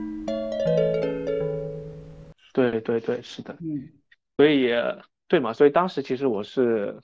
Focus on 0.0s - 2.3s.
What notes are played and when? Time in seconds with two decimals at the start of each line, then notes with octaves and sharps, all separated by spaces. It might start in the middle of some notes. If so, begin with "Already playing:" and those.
Already playing: A3 D#4
0.28 A3 C#5 E5
0.52 D#5
0.60 C#5
0.66 E3 B4 D#5
0.77 A4 C#5
0.94 A4
1.02 C#4 G#4 B4
1.27 A4 C#5
1.40 D#3